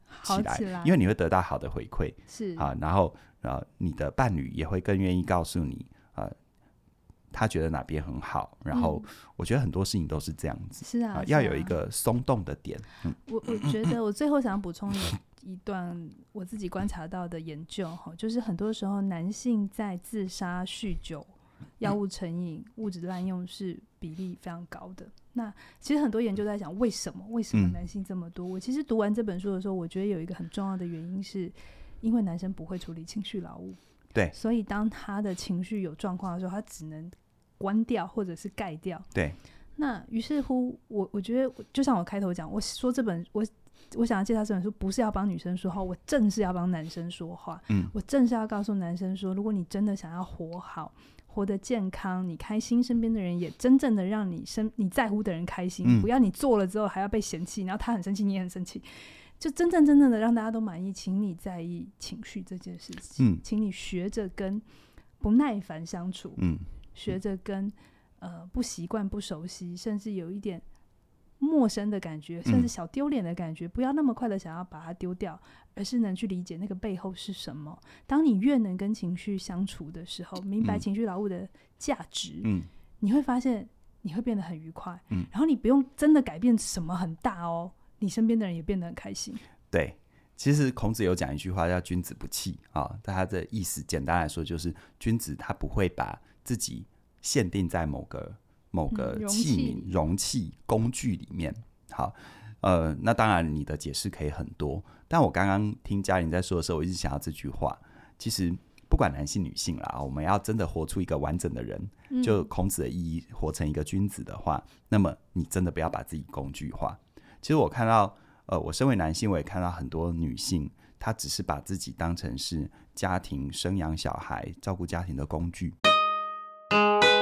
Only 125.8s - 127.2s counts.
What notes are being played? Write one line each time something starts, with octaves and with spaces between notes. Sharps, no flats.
D#5
G#3
B4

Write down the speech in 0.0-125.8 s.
起来，嗯、起来，因为你会得到好的回馈，是啊，然后呃，你的伴侣也会更愿意告诉你。呃，他觉得哪边很好，然后我觉得很多事情都是这样子，是啊，呃、要有一个松动的点。嗯、我我觉得我最后想补充一一段我自己观察到的研究哈，就是很多时候男性在自杀、酗酒、药物成瘾、物质滥用是比例非常高的。那其实很多研究在讲为什么？为什么男性这么多？嗯、我其实读完这本书的时候，我觉得有一个很重要的原因，是因为男生不会处理情绪劳务。对，所以当他的情绪有状况的时候，他只能关掉或者是盖掉。对，那于是乎，我我觉得就像我开头讲，我说这本我我想要介绍这本书，不是要帮女生说话，我正是要帮男生说话。嗯，我正是要告诉男生说，如果你真的想要活好、活得健康，你开心，身边的人也真正的让你身你在乎的人开心，嗯、不要你做了之后还要被嫌弃，然后他很生气，你也很生气。就真正真正的让大家都满意，请你在意情绪这件事情。嗯，请你学着跟不耐烦相处。嗯，学着跟呃不习惯、不熟悉，甚至有一点陌生的感觉，甚至小丢脸的感觉，嗯，不要那么快的想要把它丢掉，而是能去理解那个背后是什么。当你越能跟情绪相处的时候，明白情绪劳务的价值，嗯，你会发现你会变得很愉快。嗯，然后你不用真的改变什么很大哦。你身边的人也变得很开心。对，其实孔子有讲一句话叫“君子不器”啊，他的意思简单来说就是，君子他不会把自己限定在某个某个器皿、嗯、容器、工具里面。好，呃，那当然你的解释可以很多，但我刚刚听嘉玲在说的时候，我一直想到这句话。其实不管男性女性啦，我们要真的活出一个完整的人，嗯、就孔子的意义，活成一个君子的话，那么你真的不要把自己工具化。其实我看到，呃，我身为男性，我也看到很多女性，她只是把自己当成是家庭生养小孩、照顾家庭的工具。